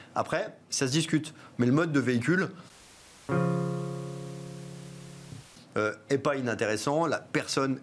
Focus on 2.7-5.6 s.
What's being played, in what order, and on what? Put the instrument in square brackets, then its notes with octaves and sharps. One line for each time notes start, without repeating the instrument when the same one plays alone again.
[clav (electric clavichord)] C#3 F3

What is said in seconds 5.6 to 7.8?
euh, est pas inintéressant, la personne